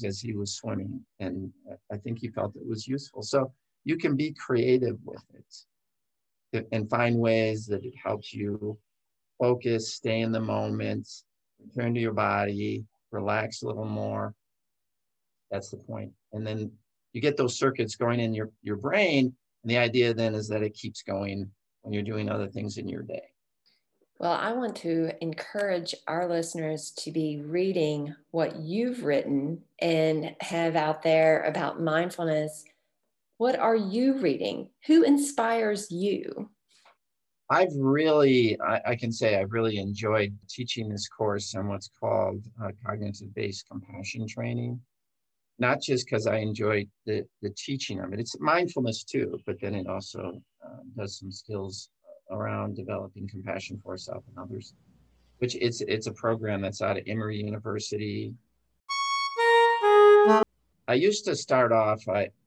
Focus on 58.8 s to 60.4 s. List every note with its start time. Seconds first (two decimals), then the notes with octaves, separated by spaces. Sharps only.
58.90 C#6
59.38 A#4
59.83 G#4
60.27 A3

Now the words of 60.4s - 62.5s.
I used to start off I,